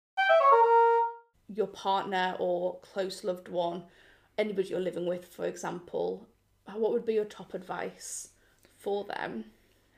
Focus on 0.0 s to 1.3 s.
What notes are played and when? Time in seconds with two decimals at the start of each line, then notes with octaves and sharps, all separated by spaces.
0.18 G5
0.29 E5
0.40 C#5
0.52 A#4
0.63 A#4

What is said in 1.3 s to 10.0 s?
your partner or close loved one, anybody you're living with, for example? Uh, what would be your top advice for them?